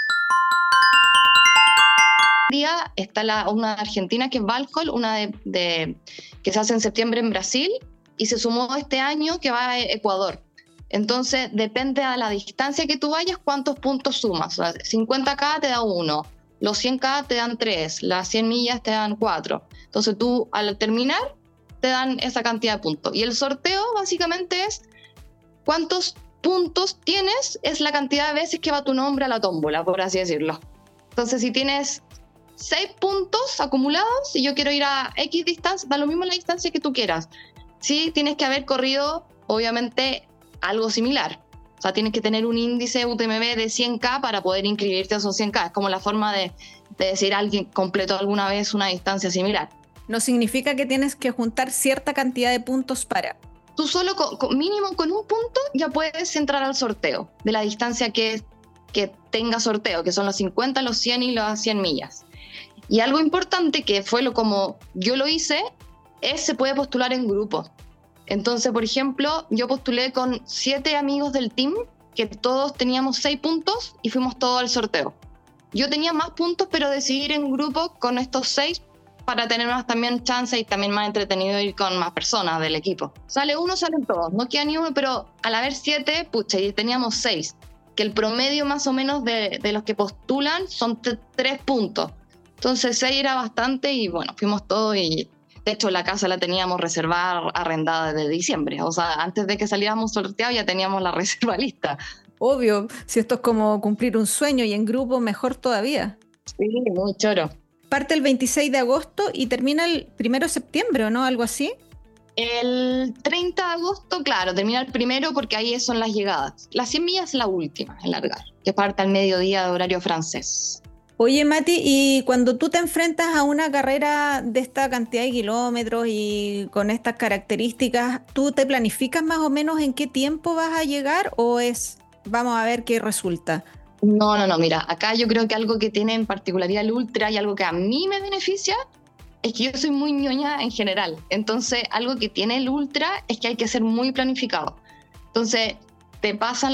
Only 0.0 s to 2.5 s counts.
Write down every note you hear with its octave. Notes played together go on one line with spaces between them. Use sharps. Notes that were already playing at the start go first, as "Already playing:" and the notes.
Already playing: A6
F6
C6
F6
C6 G6
A6
F6 F7
F7
C6 G7
F7
F6 F7
C7
A5 F7
G7
D6 G6 F7
A5 C7
D6 G6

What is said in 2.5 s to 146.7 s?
día está la, una de Argentina que es Valhall, una de, que se hace en septiembre en Brasil y se sumó este año que va a Ecuador. Entonces, depende de la distancia que tú vayas, cuántos puntos sumas. 50K te da uno, los 100K te dan tres, las 100 millas te dan cuatro. Entonces, tú al terminar te dan esa cantidad de puntos. Y el sorteo básicamente es cuántos puntos tienes, es la cantidad de veces que va tu nombre a la tómbola, por así decirlo. Entonces, si tienes seis puntos acumulados y yo quiero ir a X distancia, da lo mismo la distancia que tú quieras. Sí, tienes que haber corrido, obviamente, algo similar. O sea, tienes que tener un índice UTMB de 100K para poder inscribirte a esos 100K. Es como la forma de, de decir alguien completó alguna vez una distancia similar no significa que tienes que juntar cierta cantidad de puntos para. Tú solo con, mínimo con un punto ya puedes entrar al sorteo de la distancia que, que tenga sorteo, que son los 50, los 100 y las 100 millas. Y algo importante que fue lo como yo lo hice, es se puede postular en grupo. Entonces, por ejemplo, yo postulé con siete amigos del team, que todos teníamos seis puntos y fuimos todos al sorteo. Yo tenía más puntos, pero decidí ir en grupo con estos seis para tener más también chance y también más entretenido ir con más personas del equipo. Sale uno, salen todos, no queda ni uno, pero al haber siete, pucha, y teníamos seis, que el promedio más o menos de, de los que postulan son tres puntos. Entonces seis era bastante y bueno, fuimos todos y De hecho, la casa la teníamos reservada, arrendada desde diciembre. O sea, antes de que saliéramos sorteados ya teníamos la reserva lista. Obvio, si esto es como cumplir un sueño y en grupo, mejor todavía. Sí, muy choro. Parte el 26 de agosto y termina el 1 de septiembre, ¿o no? Algo así. El 30 de agosto, claro, termina el primero porque ahí son las llegadas. Las 100 millas es la última en largar, que parte al mediodía de horario francés. Oye, Mati, y cuando tú te enfrentas a una carrera de esta cantidad de kilómetros y con estas características, ¿tú te planificas más o menos en qué tiempo vas a llegar o es, vamos a ver qué resulta? No, no, no, mira, acá yo creo que algo que tiene en particularidad el ultra y algo que a mí me beneficia es que yo soy muy ñoña en general. Entonces, algo que tiene el ultra es que hay que ser muy planificado. Entonces, te pasan